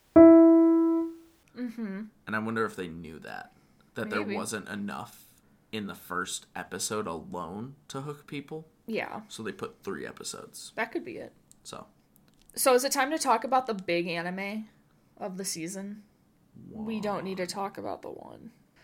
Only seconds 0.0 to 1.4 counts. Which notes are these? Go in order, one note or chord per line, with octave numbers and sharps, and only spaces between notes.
E4